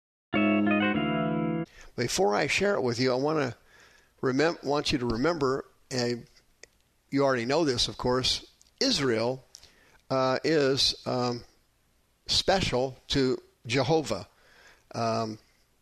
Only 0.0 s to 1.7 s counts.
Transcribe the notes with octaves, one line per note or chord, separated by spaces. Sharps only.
G#2 F4 C#5 E5
F4 D#5
F#4 C5 F#5
D2 E3 E4 F5